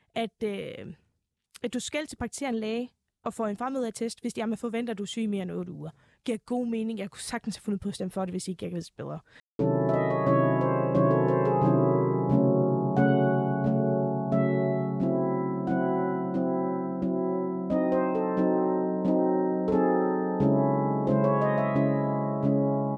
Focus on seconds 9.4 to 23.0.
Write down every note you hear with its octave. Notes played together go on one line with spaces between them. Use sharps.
C3 D#3 F#3 C#4 E4 A4
E5
D#5
C#5
C3 D#3 F#3 C#4 E4 C#5
C5
C3 D#3 F#3 C#4 E4 C#5
A4
C5
G#4
C3 D#3 F#3 C#4 E4
C#3 F#3 A3 C#4
C#3 F#3 A3 C#4 F#5
C#3 F#3 A3 C#4
C#3 F#3 A3 C#4 E5
F#3 C4 E4
F#3 C4 E4 F#5
F#3 C4 E4
F#3 C4 E4
F#3 C4 D#4 D#5
C5
A4
F#3 C4 D#4
F#3 C4 D#4
A4
F#3 C4 D#4 G#4
C#3 G#3 C#4 E4
C#3 G#3 C#4 E4 C5
C#5
D#5
E5
C#3 G#3 C#4 E4
C#3 G#3 C#4 E4